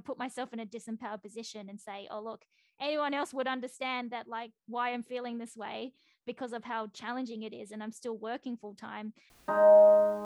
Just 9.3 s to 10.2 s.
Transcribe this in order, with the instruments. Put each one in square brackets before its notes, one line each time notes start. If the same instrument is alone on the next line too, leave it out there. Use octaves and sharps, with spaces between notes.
[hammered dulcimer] G#3 D#4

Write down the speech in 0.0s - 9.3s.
to put myself in a disempowered position and say oh look anyone else would understand that like why i'm feeling this way because of how challenging it is and i'm still working full time